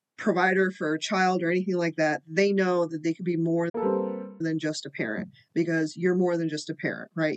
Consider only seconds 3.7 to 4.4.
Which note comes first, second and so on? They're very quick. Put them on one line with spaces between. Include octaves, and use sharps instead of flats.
A#3 A4 B4 G3 C4